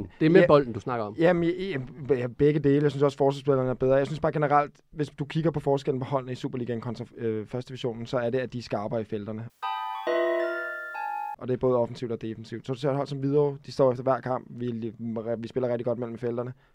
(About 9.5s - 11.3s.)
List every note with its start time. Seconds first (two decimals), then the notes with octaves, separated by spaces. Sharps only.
9.62 G5 A5 B5 D#6 G6
9.95 C#6
10.07 F4 B4 D#5 E5 A#6
10.40 F6 A6
10.94 G#5 A5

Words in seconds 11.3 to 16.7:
Og det er både offensivt og defensivt. Så du ser et hold som Hvidovre, de står efter hver kamp. Vi, vi spiller rigtig godt mellem felterne.